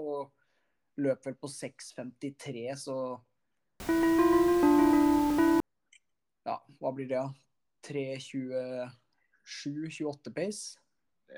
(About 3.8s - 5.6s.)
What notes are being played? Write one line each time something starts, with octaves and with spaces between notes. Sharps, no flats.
E4
E4
F4
F4
F4
D4
E4
D4
D4
E4